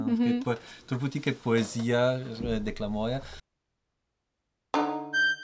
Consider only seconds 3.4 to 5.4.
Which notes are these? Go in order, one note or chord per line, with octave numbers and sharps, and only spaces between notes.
D3 D#4
G6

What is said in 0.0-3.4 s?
kaip, po- truputį kaip poezija e, deklamuoja